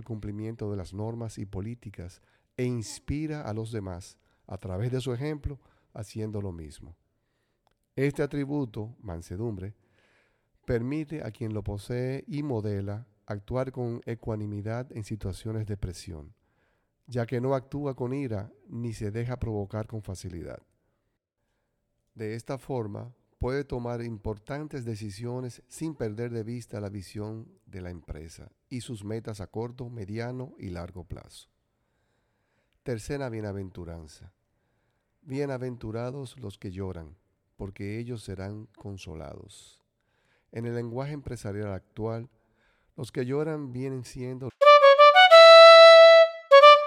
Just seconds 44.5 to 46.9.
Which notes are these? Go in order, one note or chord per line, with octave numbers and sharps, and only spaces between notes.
C#5
D5
C#5
D5
F#5
E5
C#5
D5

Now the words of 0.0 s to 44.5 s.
el cumplimiento de las normas y políticas e inspira a los demás, a través de su ejemplo, haciendo lo mismo. Este atributo, mansedumbre, permite a quien lo posee y modela actuar con ecuanimidad en situaciones de presión, ya que no actúa con ira ni se deja provocar con facilidad. De esta forma, puede tomar importantes decisiones sin perder de vista la visión de la empresa y sus metas a corto, mediano y largo plazo. Tercera bienaventuranza. Bienaventurados los que lloran, porque ellos serán consolados. En el lenguaje empresarial actual, los que lloran vienen siendo